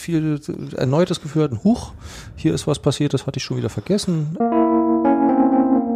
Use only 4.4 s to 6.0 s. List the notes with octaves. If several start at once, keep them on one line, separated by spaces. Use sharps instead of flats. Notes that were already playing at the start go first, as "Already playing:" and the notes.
Already playing: A#3
E4
C#4
C4
C4
A#3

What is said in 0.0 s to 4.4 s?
viel erneut das Gefühl hatten, huch, hier ist was passiert, das hatte ich schon wieder vergessen.